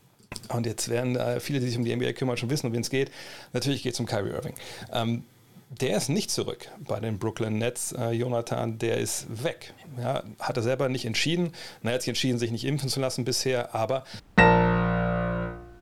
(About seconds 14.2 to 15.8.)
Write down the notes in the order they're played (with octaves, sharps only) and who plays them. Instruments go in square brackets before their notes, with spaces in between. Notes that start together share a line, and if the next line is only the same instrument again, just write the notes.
[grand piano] A#1 A#4 A5 A#6 E7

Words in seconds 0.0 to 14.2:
Und jetzt werden äh, viele, die sich um die NBA kümmern, schon wissen, um wen es geht. Natürlich geht es um Kyrie Irving. Ähm, der ist nicht zurück bei den Brooklyn Nets, äh, Jonathan, der ist weg. Ja, hat er selber nicht entschieden. Na, er hat sich entschieden, sich nicht impfen zu lassen bisher, aber